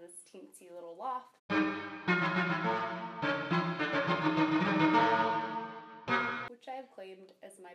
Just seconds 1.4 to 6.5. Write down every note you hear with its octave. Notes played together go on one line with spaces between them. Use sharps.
G2 G3
F3 F4
E3 E4
F3 F4
E3 E4
A2 A3
C#3 C#4
E3 E4
D3 D4
C#3 C#4
E2 E3
D3
D3
D3
F3
G2 G3
D3
A2 A3
A#2 A#3